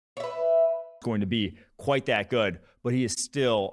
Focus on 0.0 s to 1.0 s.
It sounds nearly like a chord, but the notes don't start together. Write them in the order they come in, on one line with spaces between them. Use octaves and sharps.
C#5 E5 B4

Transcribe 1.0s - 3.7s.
going to be quite that good, but he is still